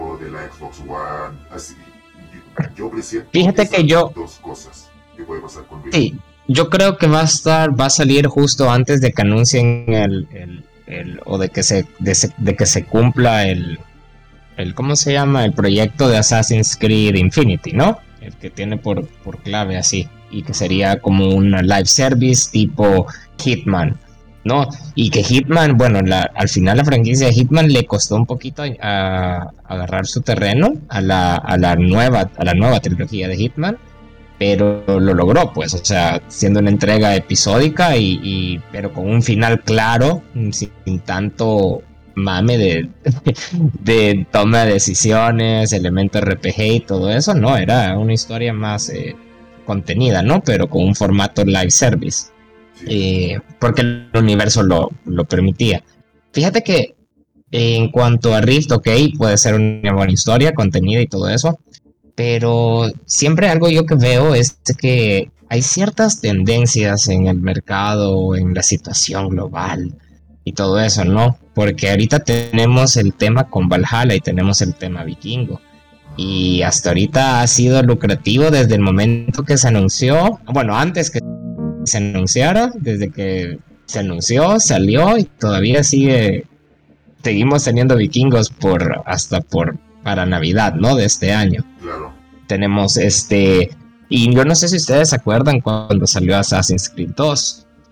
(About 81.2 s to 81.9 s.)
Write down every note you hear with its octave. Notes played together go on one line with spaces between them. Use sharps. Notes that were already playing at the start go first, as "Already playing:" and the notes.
Already playing: C2 A#2 F3 A#3 D#5
D#2 D#3 G3 A#3